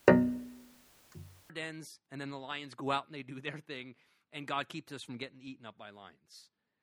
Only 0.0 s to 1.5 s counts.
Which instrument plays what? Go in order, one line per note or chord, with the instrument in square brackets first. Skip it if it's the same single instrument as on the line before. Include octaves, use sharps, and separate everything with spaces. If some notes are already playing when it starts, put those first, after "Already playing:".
[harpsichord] B1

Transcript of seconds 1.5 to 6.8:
dens, and then the lions go out and they do their thing, and God keeps us from getting eaten up by lions.